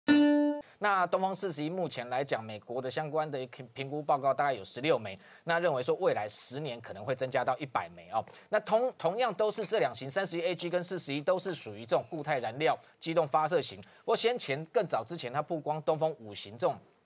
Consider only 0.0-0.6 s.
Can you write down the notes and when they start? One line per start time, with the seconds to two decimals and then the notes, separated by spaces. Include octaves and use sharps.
0.08 D4